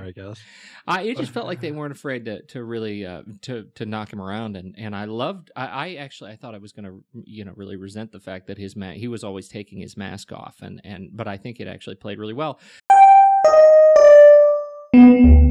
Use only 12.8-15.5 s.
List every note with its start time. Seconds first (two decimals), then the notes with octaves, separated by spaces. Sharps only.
12.90 G5
13.44 D#5
13.96 D5
14.94 B3
15.24 D2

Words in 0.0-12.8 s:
something. I guess. I it just felt like they weren't afraid to to really uh, to to knock him around, and and I loved. I, I actually I thought I was going to you know really resent the fact that his ma- he was always taking his mask off, and and but I think it actually played really well.